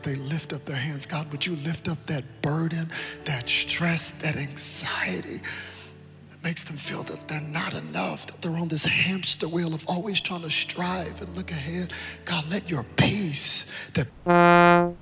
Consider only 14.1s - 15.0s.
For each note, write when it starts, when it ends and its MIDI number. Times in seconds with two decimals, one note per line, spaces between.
14.27 14.88 53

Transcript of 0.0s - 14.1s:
they lift up their hands. God, would you lift up that burden, that stress, that anxiety that makes them feel that they're not enough, that they're on this hamster wheel of always trying to strive and look ahead. God, let your peace that